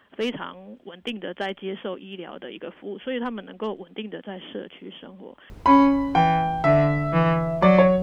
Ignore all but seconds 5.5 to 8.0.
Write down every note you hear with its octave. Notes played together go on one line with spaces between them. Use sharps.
C#4 B5
E3 G5
D3 E5
E3
F#3 D5
C#5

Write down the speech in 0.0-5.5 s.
非常稳定的在接受医疗的一个服务，所以他们能够稳定的在社区生活。